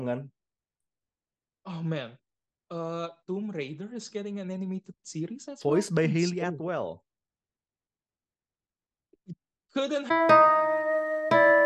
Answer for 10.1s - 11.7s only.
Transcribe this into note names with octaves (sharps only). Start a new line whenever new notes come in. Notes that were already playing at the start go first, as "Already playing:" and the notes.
Already playing: E4
E5
D#4 D#5
E4 D5